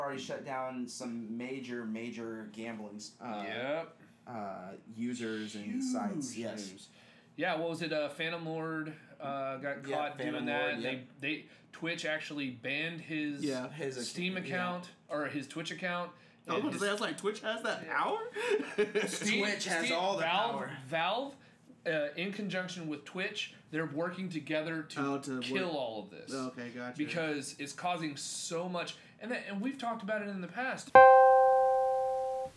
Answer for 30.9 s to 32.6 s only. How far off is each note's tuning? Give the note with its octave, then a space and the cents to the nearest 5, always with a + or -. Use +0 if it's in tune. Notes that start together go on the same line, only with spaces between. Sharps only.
C5 +0 G5 +0